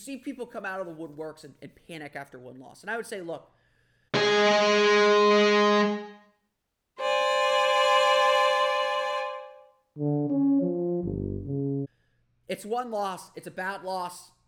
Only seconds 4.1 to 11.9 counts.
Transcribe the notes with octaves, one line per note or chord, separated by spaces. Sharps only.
G#3 G#4
C5 D5 G#5
D3
C#4
F3
G1
C#3